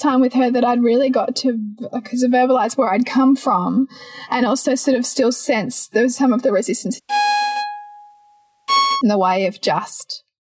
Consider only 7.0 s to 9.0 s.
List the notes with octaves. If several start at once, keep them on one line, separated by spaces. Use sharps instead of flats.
G#5
C#6